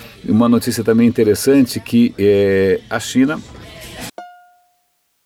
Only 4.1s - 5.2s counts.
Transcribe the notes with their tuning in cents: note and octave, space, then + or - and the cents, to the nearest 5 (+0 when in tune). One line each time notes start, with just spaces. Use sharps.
F5 +35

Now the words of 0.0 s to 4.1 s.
uma notícia também interessante que é, a China